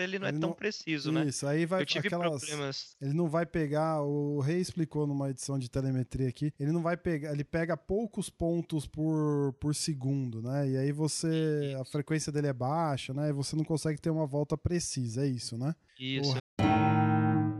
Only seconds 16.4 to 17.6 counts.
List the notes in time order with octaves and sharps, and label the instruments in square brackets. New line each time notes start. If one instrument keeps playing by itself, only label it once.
[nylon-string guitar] A2 D#3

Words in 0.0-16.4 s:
ele não ele é tão não... preciso, né? Isso, aí vai Eu tive aquelas... problemas. Ele não vai pegar, o Rei explicou numa edição de telemetria aqui, ele não vai pegar, ele pega poucos pontos por, por segundo, né? E aí aí você. A frequência dele é baixa, né? E você não consegue ter uma volta precisa, é isso, né? Isso, o eu